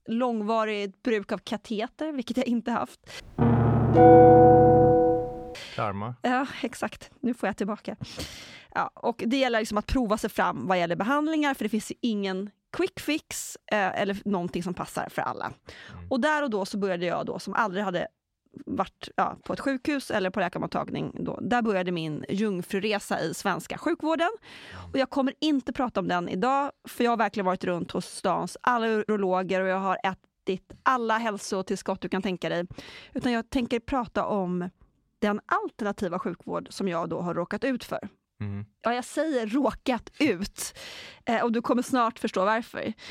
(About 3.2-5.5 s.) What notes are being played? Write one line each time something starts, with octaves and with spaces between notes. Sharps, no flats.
D2 A#2
E4 B4 F#5